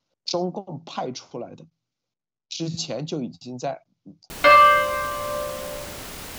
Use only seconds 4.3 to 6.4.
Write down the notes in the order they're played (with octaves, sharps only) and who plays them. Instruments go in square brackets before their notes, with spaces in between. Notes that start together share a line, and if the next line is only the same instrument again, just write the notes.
[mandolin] C5 D5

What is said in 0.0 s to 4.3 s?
中共派出来的，之前就已经在。